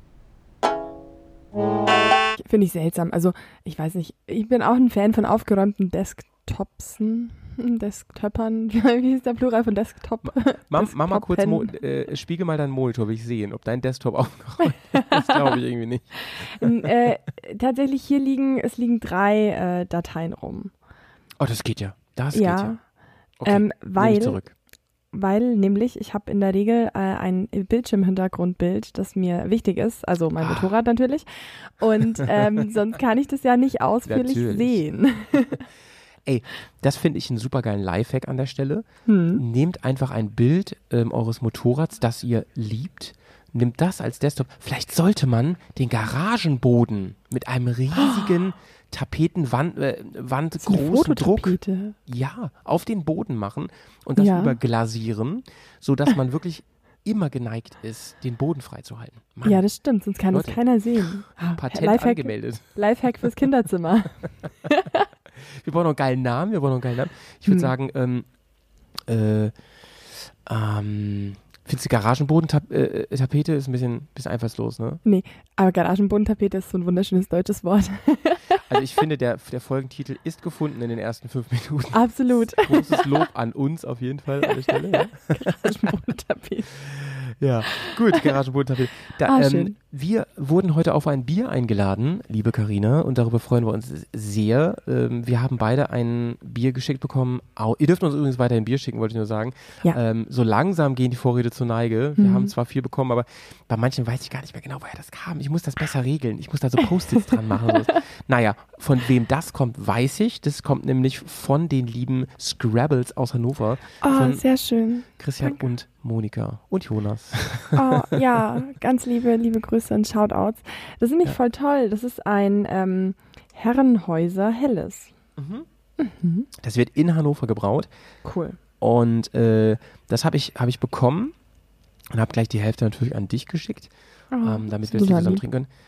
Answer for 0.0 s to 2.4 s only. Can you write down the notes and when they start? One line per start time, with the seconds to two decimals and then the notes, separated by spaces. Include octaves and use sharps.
0.63 C#3 E3 C#4
1.55 A2 G#3
1.87 E3 G3 A3 F#5
2.11 G5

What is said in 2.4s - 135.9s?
ich, find ich seltsam. Also, ich weiß nicht, ich bin auch ein Fan von aufgeräumten Desktopsen. Desktopern. Wie ist der Plural von Desktop? Mam, Mama, kurz, Mo Desktopen. äh, spiegel mal deinen Monitor, will ich sehen, ob dein Desktop aufgeräumt ist. Das glaube ich irgendwie nicht. äh, tatsächlich, hier liegen, es liegen drei äh, Dateien rum. Oh, das geht ja. Das ja, geht ja. Okay, ähm, weil, zurück. weil nämlich ich habe in der Regel äh, ein Bildschirmhintergrundbild, das mir wichtig ist, also mein Ah. Motorrad natürlich. Und ähm, sonst kann ich das ja nicht ausführlich Natürlich. sehen. Ey, das finde ich einen super geilen Lifehack an der Stelle. Hm. Nehmt einfach ein Bild ähm, eures Motorrads, das ihr liebt. Nimmt das als Desktop. Vielleicht sollte man den Garagenboden mit einem riesigen Tapetenwand, äh, Wand, großen Druck, ja, auf den Boden machen und das Ja. überglasieren, sodass man wirklich immer geneigt ist, den Boden freizuhalten. Mann, Ja, das stimmt, sonst kann Leute. das keiner sehen. Ah, Patent Lifehack, angemeldet. Lifehack fürs Kinderzimmer. Wir brauchen noch einen geilen Namen. Wir brauchen noch einen geilen Namen. Ich würde Hm. sagen, ähm, äh, ähm, findest du Garagenbodentapete äh, Tapete ist ein bisschen, bisschen einfallslos, ne? Aber Garagenbodentapete ist so ein wunderschönes deutsches Wort. Also ich finde, der, der Folgentitel ist gefunden in den ersten fünf Minuten. Absolut. Großes Lob an uns auf jeden Fall an der Stelle. Ja, Garagenbodentapete. ja. gut, Garagenbodentapete. Da, Ah, ähm, wir wurden heute auf ein Bier eingeladen, liebe Karina, und darüber freuen wir uns sehr. Ähm, wir haben beide ein Bier geschickt bekommen. Au, ihr dürft uns übrigens weiterhin Bier schicken, wollte ich nur sagen. Ja. Ähm, so langsam gehen die Vorräte zur Neige. Wir Mhm. haben zwar viel bekommen, aber bei manchen weiß ich gar nicht mehr genau, woher das kam. Ich muss das besser regeln. Ich muss da so Post-its dran machen. Naja, von wem das kommt, weiß ich. Das kommt nämlich von den lieben Scrabbles aus Hannover. Oh, Von sehr schön. Christian danke. und Monika und Jonas. Oh, ja, ganz liebe, liebe Grüße und Shoutouts. Das ist nämlich Ja. voll toll. Das ist ein ähm, Herrenhäuser Helles. Das wird in Hannover gebraut. Cool. Und äh, das habe ich, hab ich bekommen und habe gleich die Hälfte natürlich an dich geschickt, Oh, ähm, damit wir es zusammen lieb. trinken können.